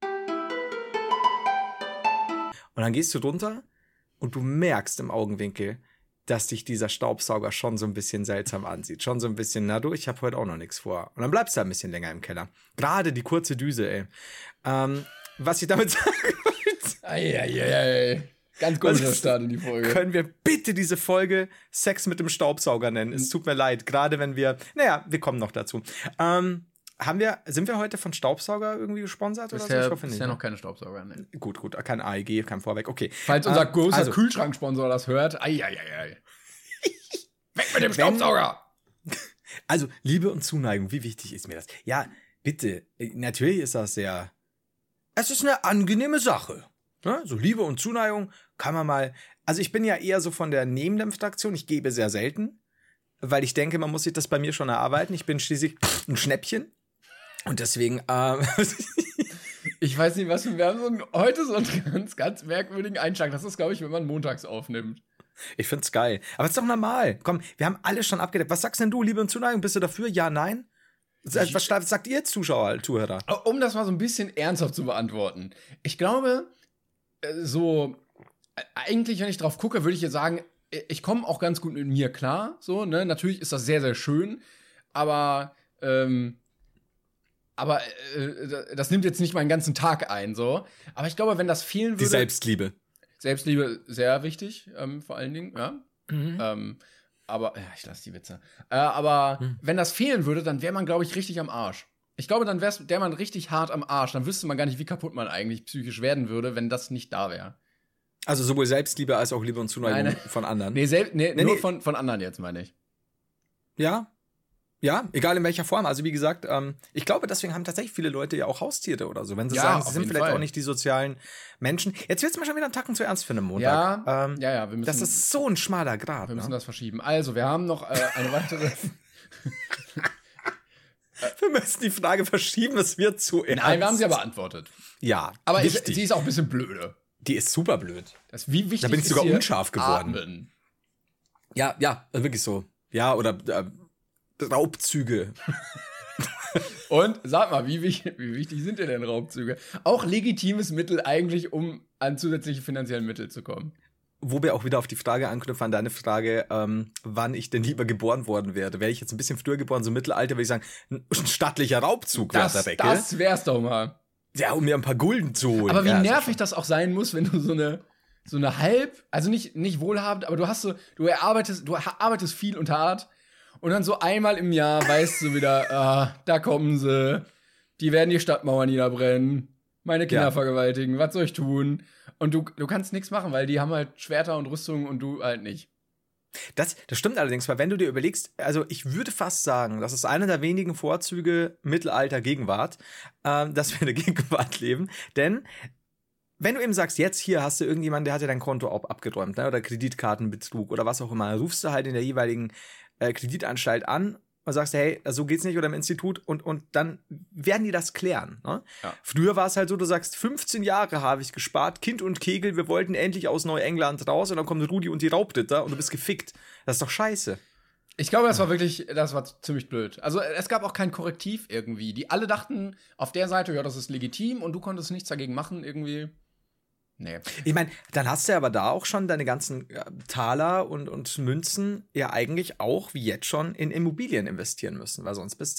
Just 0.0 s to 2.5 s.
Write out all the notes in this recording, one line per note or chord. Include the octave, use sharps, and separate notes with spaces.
G4
E4
B4
A#4
A4
B5
B5
G5
D5
A5
E4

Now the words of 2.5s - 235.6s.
Und dann gehst du drunter und du merkst im Augenwinkel, dass dich dieser Staubsauger schon so ein bisschen seltsam ansieht. Schon so ein bisschen, na du, ich habe heute auch noch nichts vor. Und dann bleibst du ein bisschen länger im Keller. Gerade die kurze Düse, ey. Ähm, was ich damit sagen wollte. Ganz komischer Start in die Folge. können wir bitte diese Folge Sex mit dem Staubsauger nennen. Es tut mir leid, gerade wenn wir, naja, wir kommen noch dazu. Ähm, haben wir, sind wir heute von Staubsauger irgendwie gesponsert oder so? Bisher, Ich hoffe nicht. bisher ne? noch keine Staubsauger. Ne. Gut, gut, kein AEG, kein Vorweg, okay. Falls unser Ähm, großer also, Kühlschranksponsor das hört, eieiei. Weg mit dem Staubsauger! Also, Liebe und Zuneigung, wie wichtig ist mir das? Ja, bitte, äh, natürlich ist das sehr, es ist eine angenehme Sache. Ne? So Liebe und Zuneigung kann man mal, also ich bin ja eher so von der nehmenden Fraktion, ich gebe sehr selten, weil ich denke, man muss sich das bei mir schon erarbeiten. Ich bin schließlich ein Schnäppchen. Und deswegen, äh, Ich weiß nicht, was wir, wir haben so ein, heute so einen ganz, ganz merkwürdigen Einschlag. Das ist, glaube ich, wenn man montags aufnimmt. ich find's geil. Aber es ist doch normal. Komm, wir haben alles schon abgedeckt. Was sagst denn du, Liebe und Zuneigung? Bist du dafür? Ja, nein? Was, sagt ihr Zuschauer, Zuhörer? Um das mal so ein bisschen ernsthaft zu beantworten. Ich glaube, so, eigentlich, wenn ich drauf gucke, würde ich jetzt sagen, ich komme auch ganz gut mit mir klar. So, ne? Natürlich ist das sehr, sehr schön, aber, ähm, aber äh, das nimmt jetzt nicht meinen ganzen Tag ein, so. Aber ich glaube, wenn das fehlen würde. Die Selbstliebe. Selbstliebe sehr wichtig, ähm, vor allen Dingen, ja. Ähm, aber, ja, ich lasse die Witze. Äh, aber wenn das fehlen würde, dann wäre man, glaube ich, richtig am Arsch. Ich glaube, dann wär's, der man richtig hart am Arsch. Dann wüsste man gar nicht, wie kaputt man eigentlich psychisch werden würde, wenn das nicht da wäre. Also sowohl Selbstliebe als auch Liebe und Zuneigung Nein, von anderen. Nee, sel nee, Nee, nur nee. Von, von anderen jetzt, meine ich. Ja. Ja, egal in welcher Form. Also wie gesagt, ähm, ich glaube, deswegen haben tatsächlich viele Leute ja auch Haustiere oder so. Wenn sie Ja, sagen, sie sind vielleicht Fall. auch nicht die sozialen Menschen. Jetzt wird's mir schon wieder einen Tacken zu ernst für einen Montag. Ja, ähm, ja, ja, wir müssen, Das ist so ein schmaler Grad. wir müssen Ne? das verschieben. Also, wir haben noch äh, eine weitere. Wir müssen die Frage verschieben, es wird zu ernst. Nein, wir haben sie ja beantwortet. Ja, Aber ich, sie ist auch ein bisschen blöde. die ist super blöd. Das, wie wichtig Da bin ich sogar unscharf geworden. Atmen. Ja, ja, wirklich so. Ja, oder äh, Raubzüge. Und sag mal, wie, wichtig- wie wichtig sind dir denn Raubzüge? Auch legitimes Mittel eigentlich, um an zusätzliche finanzielle Mittel zu kommen. Wo wir auch wieder auf die Frage anknüpfen, an deine Frage, ähm, wann ich denn lieber geboren worden wäre. Wäre ich jetzt ein bisschen früher geboren, so Mittelalter, würde ich sagen, ein stattlicher Raubzug wäre Das, der Deckel. das wär's doch mal. Ja, um mir ein paar Gulden zu holen. Aber wie ja, also nervig das auch sein muss, wenn du so eine so eine halb, also nicht nicht wohlhabend, aber du hast so, du erarbeitest, du arbeitest viel und hart und dann so einmal im Jahr weißt du wieder, ah, da kommen sie, die werden die Stadtmauer niederbrennen, meine Kinder Ja. vergewaltigen, was soll ich tun? Und du du kannst nichts machen, weil die haben halt Schwerter und Rüstungen und du halt nicht. Das, das stimmt allerdings, weil wenn du dir überlegst, also ich würde fast sagen, das ist einer der wenigen Vorzüge Mittelalter Gegenwart, ähm, dass wir in der Gegenwart leben. Denn wenn du eben sagst, jetzt hier hast du irgendjemanden, der hat dir dein Konto ab abgeräumt, ne, oder Kreditkartenbetrug oder was auch immer, rufst du halt in der jeweiligen äh, Kreditanstalt an und sagst, hey, so geht's nicht oder im Institut und und dann werden die das klären. Ne? Ja. Früher war es halt so, du sagst, 15 Jahre habe ich gespart, Kind und Kegel, wir wollten endlich aus Neuengland raus und dann kommt Rudi und die Raubritter und du bist gefickt. Das ist doch scheiße. Ich glaube, das war wirklich, das war ziemlich blöd. Also es gab auch kein Korrektiv irgendwie. Die alle dachten auf der Seite, ja, das ist legitim und du konntest nichts dagegen machen irgendwie. Nee. Ich meine, dann hast du ja aber da auch schon deine ganzen äh, Taler und, und Münzen ja eigentlich auch wie jetzt schon in Immobilien investieren müssen, weil sonst bist